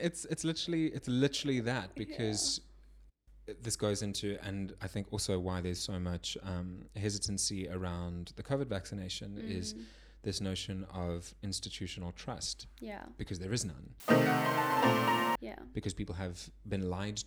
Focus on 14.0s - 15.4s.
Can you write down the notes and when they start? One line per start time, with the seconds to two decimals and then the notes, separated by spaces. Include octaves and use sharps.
14.08 C3 D#3 A3 C4 D#5
14.26 F#5
14.46 C6
14.57 A5
14.70 C6
14.77 A5
14.82 A#2 A3 C4 A#5
14.96 C6
15.08 A#5